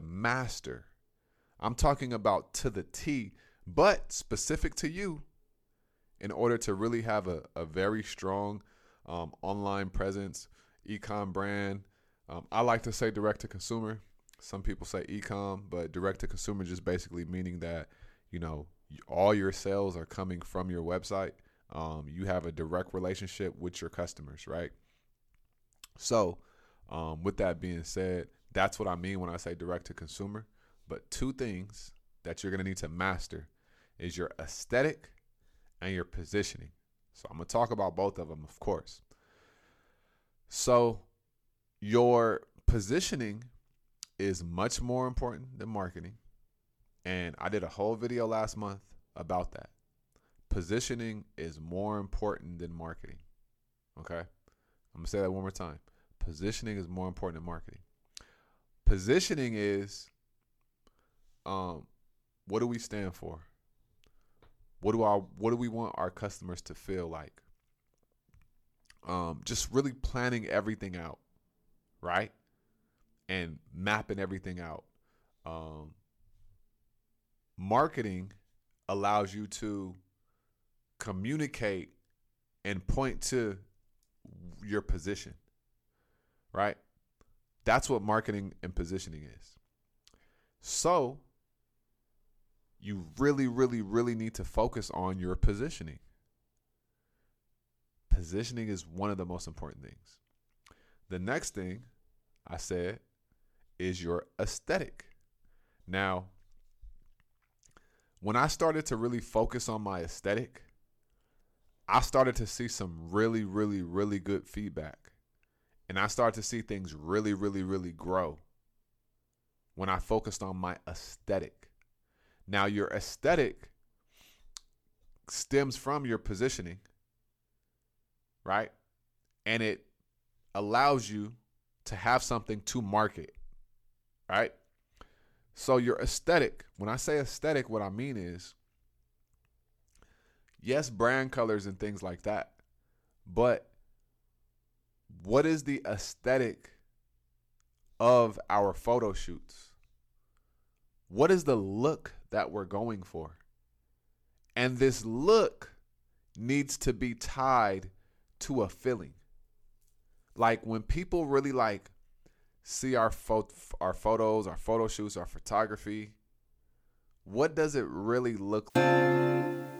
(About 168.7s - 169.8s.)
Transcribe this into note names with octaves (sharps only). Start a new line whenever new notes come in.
C#3 C4 D4 F4